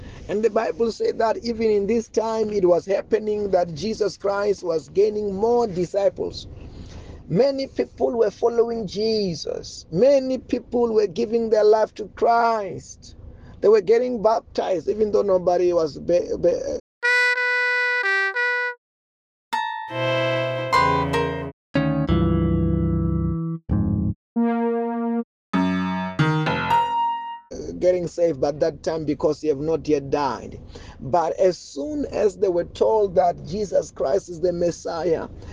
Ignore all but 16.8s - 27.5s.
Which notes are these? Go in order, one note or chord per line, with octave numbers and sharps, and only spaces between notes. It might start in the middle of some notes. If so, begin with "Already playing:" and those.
B4
B4
G4
B4
A5 A#5
B2 E4 C5
E2 C#3 G4 B4 C6
A#4 C5
D2 D#3 C#4
C#2 G2 E3 F3
D1 F2 G#2
A#3
F#2
D#3
F1
A#5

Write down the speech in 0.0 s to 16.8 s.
And the Bible said that even in this time it was happening that Jesus Christ was gaining more disciples. Many people were following Jesus. Many people were giving their life to Christ. They were getting baptized, even though nobody was be, be,